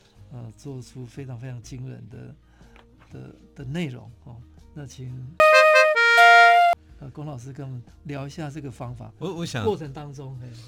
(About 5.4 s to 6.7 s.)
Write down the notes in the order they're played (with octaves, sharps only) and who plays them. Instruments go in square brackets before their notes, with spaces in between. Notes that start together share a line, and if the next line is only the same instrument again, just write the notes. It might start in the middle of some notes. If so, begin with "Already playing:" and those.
Already playing: [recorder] D#5
[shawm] C5
C5
A#4
[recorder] F5